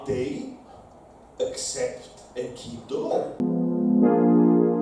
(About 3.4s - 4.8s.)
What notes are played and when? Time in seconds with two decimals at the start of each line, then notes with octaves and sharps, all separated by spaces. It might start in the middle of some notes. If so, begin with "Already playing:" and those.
Already playing: F3 G#3 B3
4.01 F3 A#3 D4 F4 G#4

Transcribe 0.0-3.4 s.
they accept and keep the law.